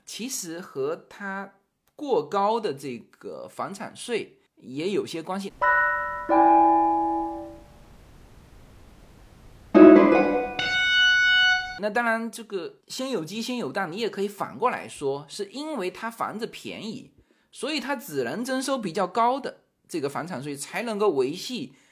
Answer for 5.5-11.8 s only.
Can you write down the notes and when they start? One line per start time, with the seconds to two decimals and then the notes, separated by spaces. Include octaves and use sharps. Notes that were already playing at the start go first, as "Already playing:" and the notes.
5.61 D5 B5 E6 F#6 A#6
6.29 E4 D5 G5 G#5
9.74 D#4 E4 F#4 C#5
9.95 D4 B4 C5
10.12 B4 F#5
10.59 F#5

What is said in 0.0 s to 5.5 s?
其实和它过高的这个房产税也有些关系。